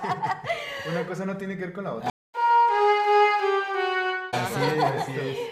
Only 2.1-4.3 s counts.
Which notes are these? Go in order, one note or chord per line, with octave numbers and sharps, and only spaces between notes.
A#4
G#4
G#4
G4
F#4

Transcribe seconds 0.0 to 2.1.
Una cosa no tiene que ver con la otra.